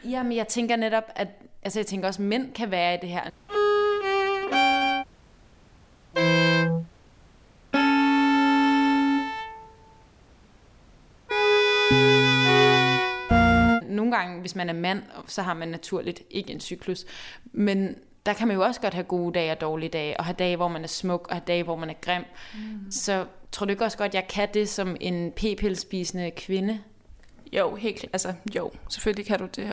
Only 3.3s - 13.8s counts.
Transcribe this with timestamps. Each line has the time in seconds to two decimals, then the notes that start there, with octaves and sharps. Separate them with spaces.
3.51 G#4
4.03 G4
4.50 C#4 G5
6.16 E3 E4 C5
7.74 C#4 A4
11.31 G#4 B4
11.91 C3 C4
12.45 F#4
13.31 A#1 F2 A#3 F5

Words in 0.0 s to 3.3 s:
Jamen, jeg tænker netop, at altså jeg tænker også, at mænd kan være i det her.